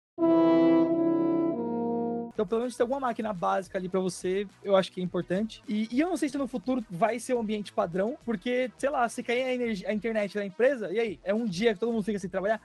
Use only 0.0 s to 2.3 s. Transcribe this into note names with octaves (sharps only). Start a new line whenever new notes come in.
F2 C3 E3 E4
F2 D3 F#3 E4
G#2 F3 A#3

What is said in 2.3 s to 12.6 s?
Então, pelo menos ter alguma máquina básica ali para você, eu acho que é importante. E, e, eu não sei se no futuro vai ser um ambiente padrão, porque, sei lá, se cair a, a internet da empresa, e aí? É um dia que todo mundo fica sem trabalhar?